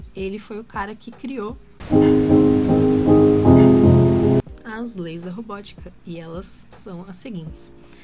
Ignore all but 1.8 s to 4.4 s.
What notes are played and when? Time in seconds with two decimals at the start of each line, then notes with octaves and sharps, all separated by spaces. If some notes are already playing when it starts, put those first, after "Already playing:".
1.90 G#2 D#3 C4 G#4
2.29 G#2 D#3 C4 G#4
2.67 G#2 D#3 C4 G#4
3.06 G#2 D#3 C4 G#4
3.45 F2 C3 G#3 F4 G#4
3.83 F2 C3 G#3 F4 G#4
4.22 C3 G#3 F4 G#4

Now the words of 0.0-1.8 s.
Ele foi o cara que criou